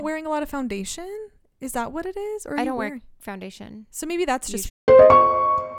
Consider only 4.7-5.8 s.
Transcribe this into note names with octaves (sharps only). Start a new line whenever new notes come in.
C5
D#5
C#6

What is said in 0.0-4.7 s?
wearing a lot of foundation? Is that what it is? Or I don't wear foundation. So maybe that's just